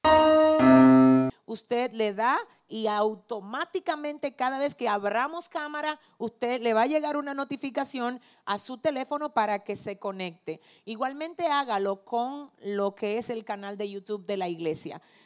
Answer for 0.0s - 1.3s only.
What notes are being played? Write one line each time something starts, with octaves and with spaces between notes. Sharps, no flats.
D#4 A#5
C3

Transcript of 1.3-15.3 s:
Usted le da y automáticamente cada vez que abramos cámara, usted le va a llegar una notificación a su teléfono para que se conecte. Igualmente hágalo con lo que es el canal de YouTube de la iglesia.